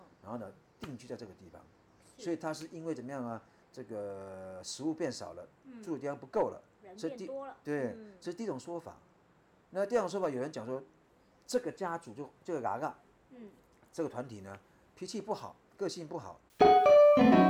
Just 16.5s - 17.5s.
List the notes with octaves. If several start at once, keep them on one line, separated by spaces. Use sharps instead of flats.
G#4 F#5
D5
A3 B3 C4
F#3 C#4 D#4 E4 F#4